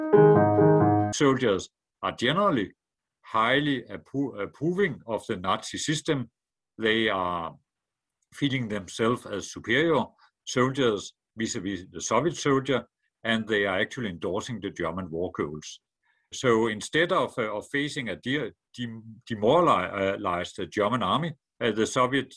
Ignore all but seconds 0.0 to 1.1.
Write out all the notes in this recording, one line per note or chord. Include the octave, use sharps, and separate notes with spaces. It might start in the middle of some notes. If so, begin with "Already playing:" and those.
Already playing: D#4
D#3 G#3
G#2 D#4
D#3 G#3
G#2